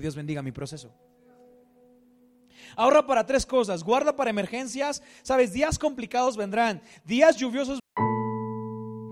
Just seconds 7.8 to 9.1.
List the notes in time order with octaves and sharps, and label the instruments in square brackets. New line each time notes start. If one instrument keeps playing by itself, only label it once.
[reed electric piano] A#2 A3 A4 B5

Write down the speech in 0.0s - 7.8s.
Dios bendiga mi proceso. Ahorra para tres cosas. Guarda para emergencias. Sabes, días complicados vendrán, días lluviosos